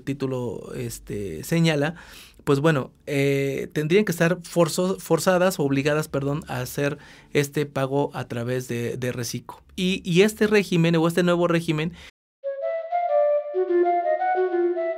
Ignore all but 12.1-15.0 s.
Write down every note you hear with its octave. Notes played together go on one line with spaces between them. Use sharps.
C#5
E5
F5
D5
F#4
F4
F5
D#5
F#5
F#4
F4
E5